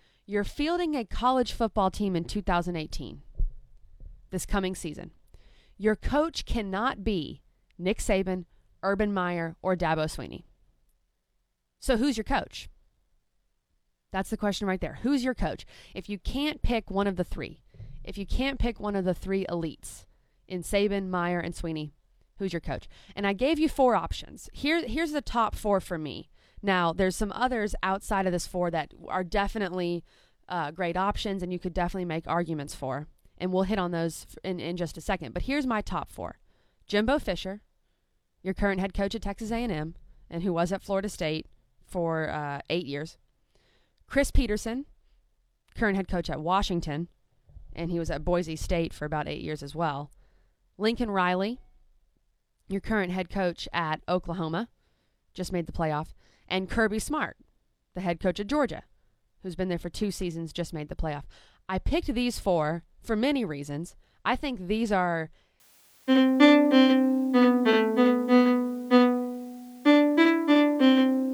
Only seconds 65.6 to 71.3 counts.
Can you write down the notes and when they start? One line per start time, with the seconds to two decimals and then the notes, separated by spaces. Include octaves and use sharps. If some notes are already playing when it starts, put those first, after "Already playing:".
66.08 C4
66.40 D4
66.71 C4
67.34 B3
67.65 A3
67.97 B3
68.28 B3
68.91 B3
69.85 D4
70.17 E4
70.48 D4
70.80 C4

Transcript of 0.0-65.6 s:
You're fielding a college football team in 2018, this coming season. Your coach cannot be Nick Saban, Urban Meyer, or Dabo Swinney. So who's your coach? That's the question right there. Who's your coach? If you can't pick one of the three, if you can't pick one of the three elites in Saban, Meyer, and Swinney, who's your coach? And I gave you four options. Here, here's the top four for me. Now, there's some others outside of this four that are definitely uh, great options, and you could definitely make arguments for. And we'll hit on those in, in just a second. But here's my top four: Jimbo Fisher, your current head coach at Texas A&M, and who was at Florida State for uh, eight years. Chris Petersen, current head coach at Washington, and he was at Boise State for about eight years as well. Lincoln Riley, your current head coach at Oklahoma, just made the playoff. And Kirby Smart, the head coach at Georgia, who's been there for two seasons, just made the playoff. I picked these four for many reasons. I think these are